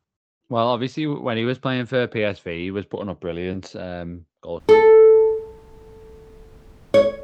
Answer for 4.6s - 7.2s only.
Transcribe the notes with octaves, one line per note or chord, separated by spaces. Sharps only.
A4
C#5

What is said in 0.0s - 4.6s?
well, obviously, when he was playing for PSV, he was putting up brilliant um, goal